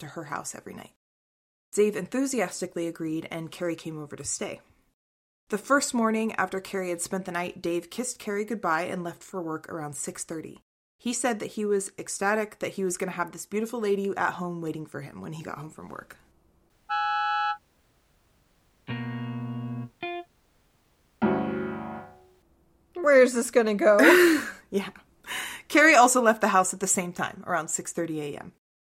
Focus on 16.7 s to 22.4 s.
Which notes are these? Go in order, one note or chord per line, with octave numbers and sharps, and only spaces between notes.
G#5 E6 F#6
B2 A#3
F4
D2 G2 E3 C#4 F#4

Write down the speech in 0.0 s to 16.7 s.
to her house every night. Dave enthusiastically agreed, and Cari came over to stay. The first morning after Cari had spent the night, Dave kissed Cari goodbye and left for work around 6:30. He said that he was ecstatic that he was going to have this beautiful lady at home waiting for him when he got home from work.